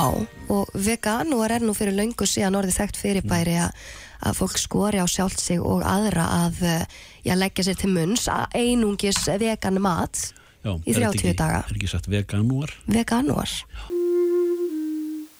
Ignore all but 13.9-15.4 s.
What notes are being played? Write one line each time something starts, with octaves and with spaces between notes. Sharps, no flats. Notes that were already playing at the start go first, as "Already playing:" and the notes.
Already playing: F4
F4
D#4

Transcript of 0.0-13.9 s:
og veganúar er nú fyrir löngu síðan orðið þekkt fyrirbæri að, að fólk skori á sjálft sig og aðra að eh, já, leggja sér til munns að einungis vegan mat já, Í er þetta 30 ekki, daga. Er ekki satt veganúar veganúar.